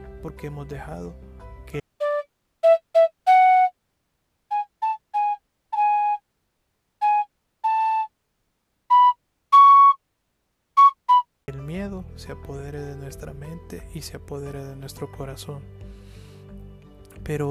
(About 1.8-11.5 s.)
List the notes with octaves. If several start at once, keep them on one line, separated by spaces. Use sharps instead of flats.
D5
E5
E5
F#5
G#5
A5
G#5
A5
G#5
G#5
A5
B5
C#6
C#6
B5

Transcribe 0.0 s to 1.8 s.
Porque hemos dejado que